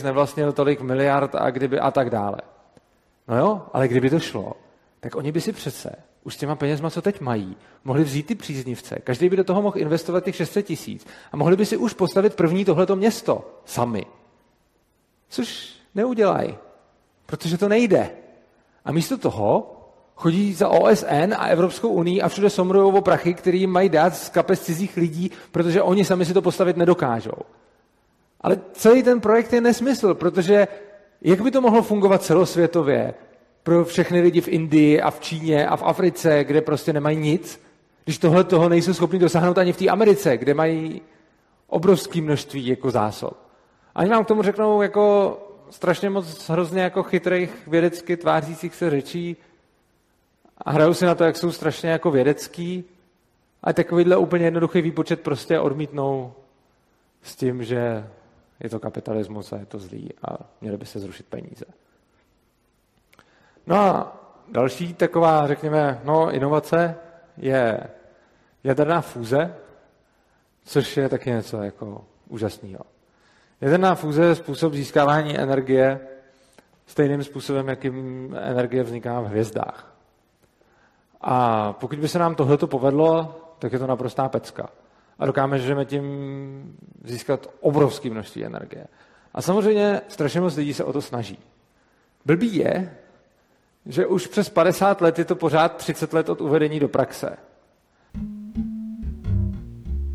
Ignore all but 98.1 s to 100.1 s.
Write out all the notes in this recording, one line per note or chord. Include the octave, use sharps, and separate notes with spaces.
G#3
A3
F1 D2
C#2 G2
A#1
C#2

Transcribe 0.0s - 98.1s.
nevlastnil tolik miliard a kdyby a tak dále. No jo, ale kdyby to šlo, tak oni by si přece už s těma penězma, co teď mají, mohli vzít ty příznivce, každý by do toho mohl investovat těch 600 tisíc a mohli by si už postavit první tohleto město sami. Což neudělají, protože to nejde. A místo toho chodí za OSN a Evropskou unii a všude somrujou o prachy, který jim mají dát z kapes cizích lidí, protože oni sami si to postavit nedokážou. Ale celý ten projekt je nesmysl, protože jak by to mohlo fungovat celosvětově pro všechny lidi v Indii a v Číně a v Africe, kde prostě nemají nic, když tohle toho nejsou schopni dosáhnout ani v té Americe, kde mají obrovské množství jako zásob. Ani vám k tomu řeknou jako strašně moc hrozně jako chytrých vědecky tvářících se řečí a hrajou si na to, jak jsou strašně jako vědecký a takovýhle úplně jednoduchý výpočet prostě odmítnou s tím, že je to kapitalismus a je to zlý a měly by se zrušit peníze. No a další taková, řekněme, no, inovace je jaderná fúze, což je taky něco jako úžasného. Jaderná fúze je způsob získávání energie stejným způsobem, jakým energie vzniká v hvězdách. A pokud by se nám tohleto povedlo, tak je to naprostá pecka. A dokážeme tím získat obrovské množství energie. A samozřejmě strašně moc lidí se o to snaží. Blbý je, že už přes 50 let je to pořád 30 let od uvedení do praxe.